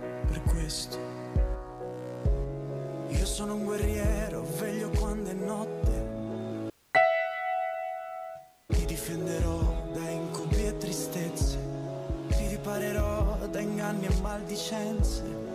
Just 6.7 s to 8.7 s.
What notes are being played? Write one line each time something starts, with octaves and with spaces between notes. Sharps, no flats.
E5 F#5 B6